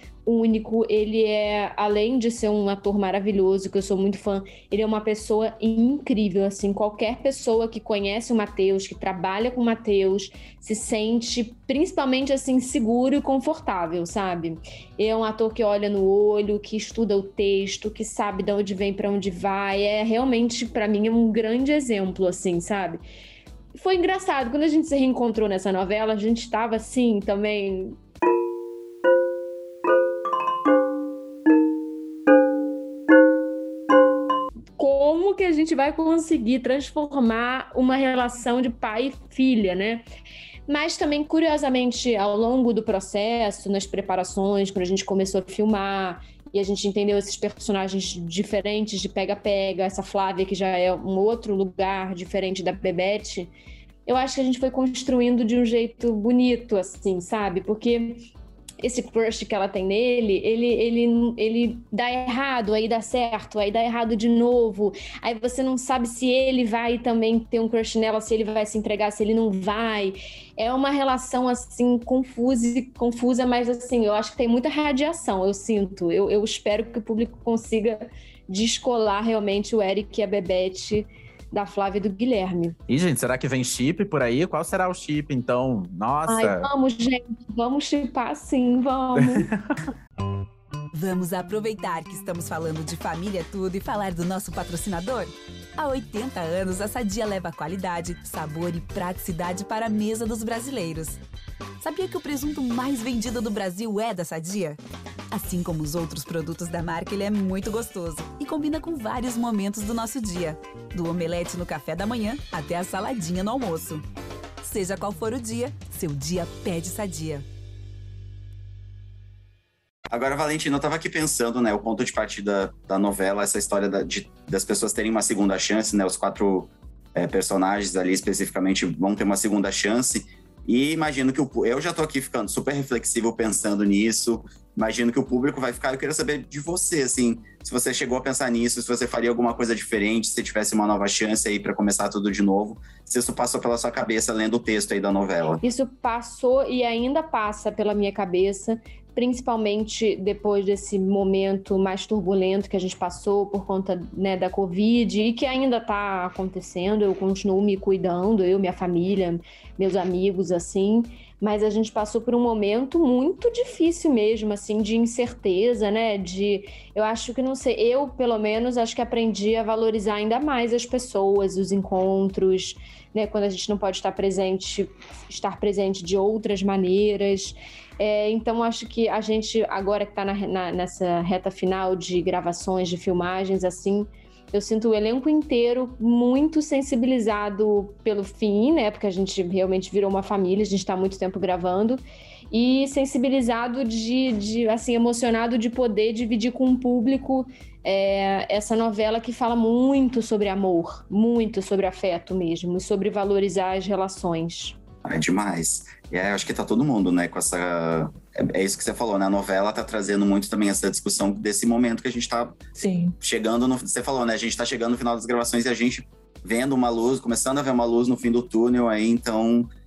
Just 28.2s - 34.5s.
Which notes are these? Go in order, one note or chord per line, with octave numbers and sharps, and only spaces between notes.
F4 A#4 A5
F4 C5
F4 A4 C5 A#5
D6
C6
A#5
C6
D4 G4 C5 D6
D#4 A#4
D4 A4 C5
D#4 G4 C5
D4 G4 C5 C6
C6